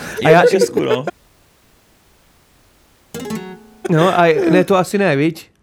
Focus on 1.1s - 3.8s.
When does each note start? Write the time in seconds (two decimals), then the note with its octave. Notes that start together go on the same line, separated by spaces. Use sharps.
3.14 A#3
3.20 C4
3.25 G#4
3.30 A3
3.35 F#3